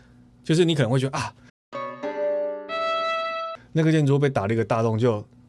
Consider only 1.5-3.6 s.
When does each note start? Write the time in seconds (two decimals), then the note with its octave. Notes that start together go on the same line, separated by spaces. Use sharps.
1.73 B2 C#5
2.03 G3 D4 G#4
2.70 E5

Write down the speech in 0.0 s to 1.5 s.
就是你可能会觉得啊，